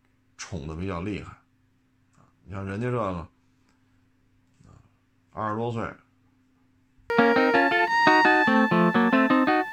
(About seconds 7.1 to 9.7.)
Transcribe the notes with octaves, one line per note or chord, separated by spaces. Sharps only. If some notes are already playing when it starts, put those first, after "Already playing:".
Already playing: A#4
A#3 C#4
C4 D#4
C#4 F4 A5
F4 A4
A#5
D#4 F#4
D#4 F#4 A5
A3 C4
A5
F3 A3
F#3 A#3
A3 C4
C4 D#4
D#4 F#4